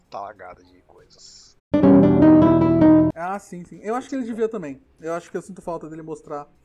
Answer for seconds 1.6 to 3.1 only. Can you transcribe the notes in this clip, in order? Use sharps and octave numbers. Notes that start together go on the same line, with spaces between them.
D4
E2 B2 G3 C#4
D4
D#4
E4
E4
D#4